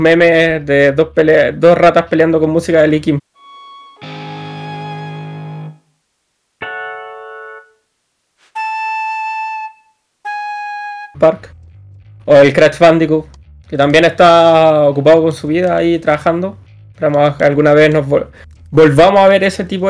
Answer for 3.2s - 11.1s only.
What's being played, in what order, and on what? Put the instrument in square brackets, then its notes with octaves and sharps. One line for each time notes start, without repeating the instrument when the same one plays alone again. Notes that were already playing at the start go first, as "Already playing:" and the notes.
[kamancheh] C#6
[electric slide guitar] D#3 C4 D#4 [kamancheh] G#4 G#5
[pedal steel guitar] A4 C#5 E5 F#5
[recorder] A5
G#5